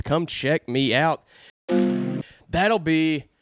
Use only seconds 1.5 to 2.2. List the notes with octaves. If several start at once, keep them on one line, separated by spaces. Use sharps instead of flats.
C3 D#3 G3 B3 F4 C5